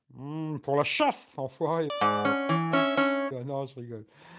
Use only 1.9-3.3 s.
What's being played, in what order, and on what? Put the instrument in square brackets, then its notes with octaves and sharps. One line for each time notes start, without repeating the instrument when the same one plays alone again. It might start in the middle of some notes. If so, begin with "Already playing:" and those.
Already playing: [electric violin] D5
[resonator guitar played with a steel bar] G#2
C#4
E3
[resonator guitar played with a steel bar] C#4 [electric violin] E5
[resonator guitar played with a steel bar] C#4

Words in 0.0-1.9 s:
Hmm, pour la chasse, enfoiré.